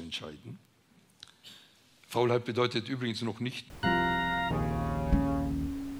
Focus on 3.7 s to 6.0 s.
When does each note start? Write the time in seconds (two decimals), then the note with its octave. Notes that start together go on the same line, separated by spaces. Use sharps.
3.83 C2 F3 F4 F5 A#5 F#6
4.50 A#1 D#2 C#3
5.13 C#4